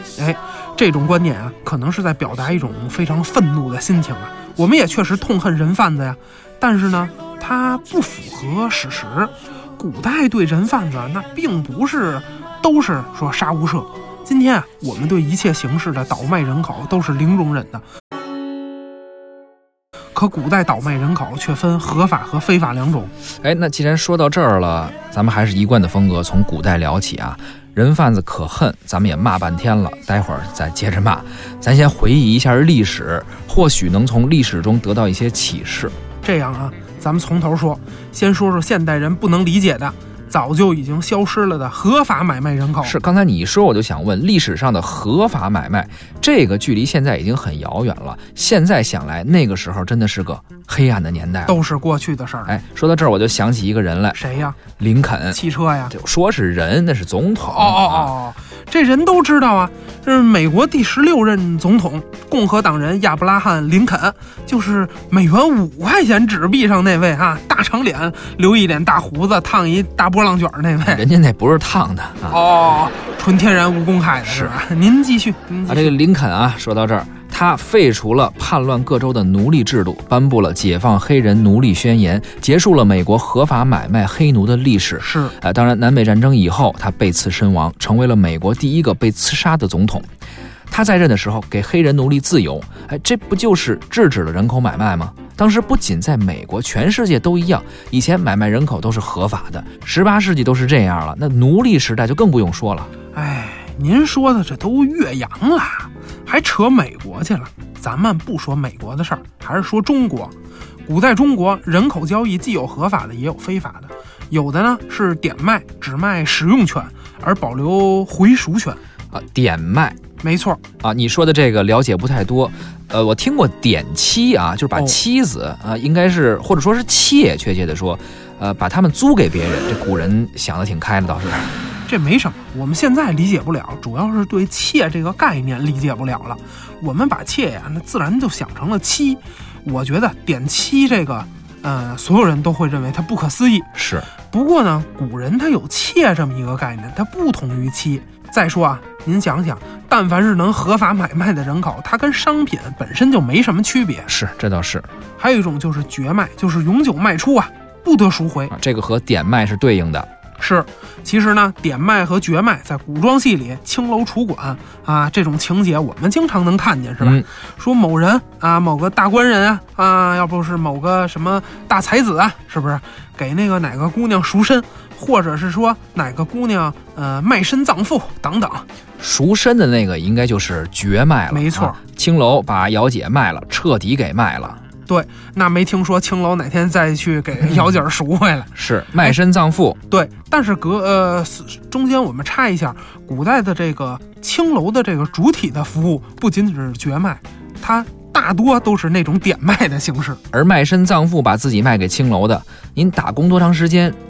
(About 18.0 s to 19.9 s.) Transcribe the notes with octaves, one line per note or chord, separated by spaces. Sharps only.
C#4 F#4 A4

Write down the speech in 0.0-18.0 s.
哎，这种观点啊，可能是在表达一种非常愤怒的心情啊。我们也确实痛恨人贩子呀，但是呢，它不符合史实。古代对人贩子那并不是都是说杀无赦。今天啊，我们对一切形式的倒卖人口都是零容忍的，